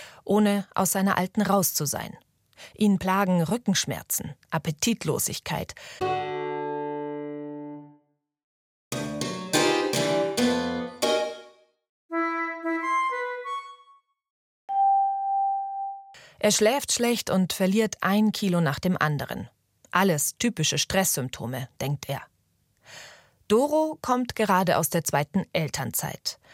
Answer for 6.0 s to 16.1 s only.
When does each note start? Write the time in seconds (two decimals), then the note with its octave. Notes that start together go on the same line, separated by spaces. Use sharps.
6.01 D3 F#4
8.92 D2
9.21 F#3
9.53 D#4 F4 G4 G#4 B4 C5
9.93 D3 E3 G3 A#3
10.37 F2 B3 F4
11.02 F#4 A#4 D#5 G#5
12.11 E4
12.63 E4
12.82 C6
13.11 B4
13.44 C#6
14.69 G5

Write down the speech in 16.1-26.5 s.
Er schläft schlecht und verliert ein Kilo nach dem anderen. Alles typische Stresssymptome, denkt er. Doro kommt gerade aus der zweiten Elternzeit.